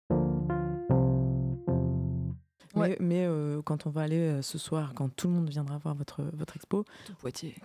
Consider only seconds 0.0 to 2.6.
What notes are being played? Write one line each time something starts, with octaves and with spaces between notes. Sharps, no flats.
D2 D3 F3 A#3
F4
C2 C3 F3
E2 C3 F3